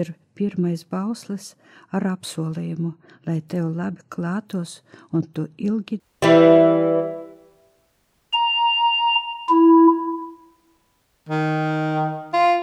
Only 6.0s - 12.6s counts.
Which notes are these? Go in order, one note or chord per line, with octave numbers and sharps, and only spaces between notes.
E3 G3
A#5
E4
D#3
F4